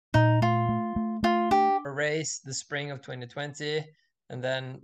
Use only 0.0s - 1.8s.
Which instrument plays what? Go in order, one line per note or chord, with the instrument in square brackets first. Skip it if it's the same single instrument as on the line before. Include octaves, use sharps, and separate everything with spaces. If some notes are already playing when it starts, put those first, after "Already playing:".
[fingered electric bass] A#2 [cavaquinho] D#4
[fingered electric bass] A3 [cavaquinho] F4
[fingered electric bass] A3
A3
[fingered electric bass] A3 [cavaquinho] F4
[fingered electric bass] D4 [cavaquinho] G4